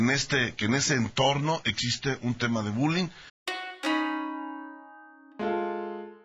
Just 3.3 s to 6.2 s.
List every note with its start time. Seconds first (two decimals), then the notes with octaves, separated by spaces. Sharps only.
3.48 F#4
3.83 C#4 D#4 B5
5.39 G#3 F4 A4